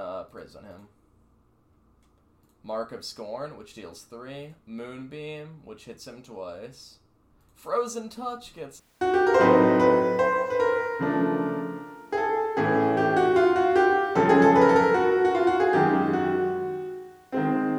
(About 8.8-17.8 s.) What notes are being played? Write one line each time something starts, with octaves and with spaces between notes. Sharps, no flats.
F#4
G4
A#4
C5
A2 F#3 A3 C4 D#4 B4
B4
C5
B4
A#4
C#3 F3 A3 D4
G#4
A4
A2 E3 A3 C#4 G#4
G4
F#4
F4
F#4
G4
F#2 C#3 F3 G#3 C#4 A4
G#4
A4
B4
A#4
A4
A#4
F#4
F#4
F4
F#4
G#4
F#2 D#3 G#3 G4
F#4
D#3 G#3 C4